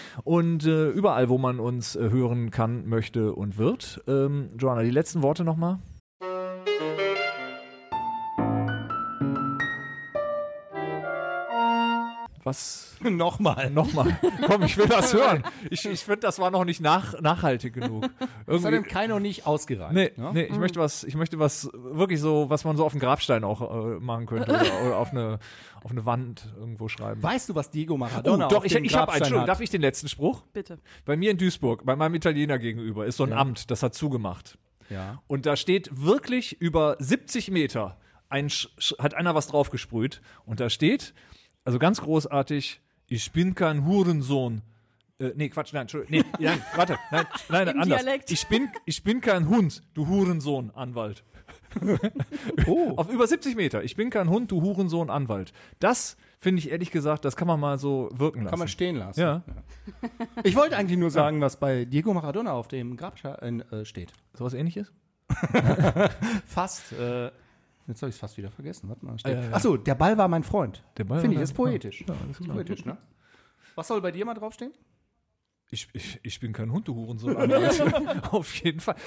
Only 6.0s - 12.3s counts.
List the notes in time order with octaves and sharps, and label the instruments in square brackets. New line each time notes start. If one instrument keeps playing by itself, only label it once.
[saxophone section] F#3
G#4
D#3
G3
F5
C3
[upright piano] A5
A1
F#6
E6
C#3
E6
A#6
D5
[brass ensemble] F#2 D#3 E4 G4
F4 C#5 D5 E5 F5
A#3 F5 A#5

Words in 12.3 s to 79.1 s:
Was Nochmal. nochmal? Komm, ich will das hören. Ich, ich finde, das war noch nicht nach, nachhaltig genug. Das hat Irgendwie- dem Kai noch nicht ausgereicht. Nee, ne? nee, ich möchte was, ich möchte was wirklich so, was man so auf den Grabstein auch äh, machen könnte oder, oder auf eine auf eine Wand irgendwo schreiben. Weißt du, was Diego Oh, Maradona doch, auf ich, dem ich habe einen. Entschuldigung, darf ich den letzten Spruch? Bitte. Bei mir in Duisburg, bei meinem Italiener gegenüber, ist so ein Amt, das hat zugemacht. Ja. Und da steht wirklich über 70 Meter, ein, Sch- hat einer was draufgesprüht. Und da steht, also ganz großartig, ich bin kein Hurensohn. Äh, nee, Quatsch, nein, Entschuldigung. Nee, nein, warte, nein, nein, Im anders. Dialekt. Ich bin, ich bin kein Hund, du Hurensohn, Anwalt. Oh. Auf über 70 Meter. Ich bin kein Hund, du Hurensohn, Anwalt. Das finde ich ehrlich gesagt, das kann man mal so wirken lassen. Kann man stehen lassen. Ja. Ich wollte eigentlich nur sagen, was bei Diego Maradona auf dem Grabstein äh, steht. Sowas ähnliches? Fast. Äh, jetzt habe ich es fast wieder vergessen. Warte mal. Ah, ja, ja. Achso, der Ball war mein Freund. Der Ball Finde ich, ist poetisch. Ja, klar. poetisch, ne? Was soll bei dir mal draufstehen? Ich, ich, ich bin kein Hund, du Hurensohn. Anwalt. Auf jeden Fall.